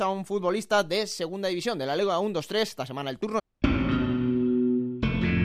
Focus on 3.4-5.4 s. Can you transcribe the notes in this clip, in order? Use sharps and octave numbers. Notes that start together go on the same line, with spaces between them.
E1 A1 C4 C#4
B2
F1 A3
F2 A2 D3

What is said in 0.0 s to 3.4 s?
a un futbolista de segunda división de la Liga 1-2-3. Esta semana el turno